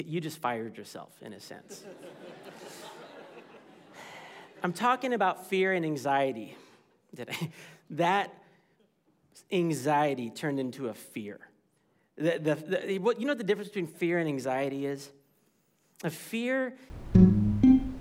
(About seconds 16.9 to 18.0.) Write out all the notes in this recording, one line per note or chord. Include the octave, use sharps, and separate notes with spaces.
G#2 F#3
C4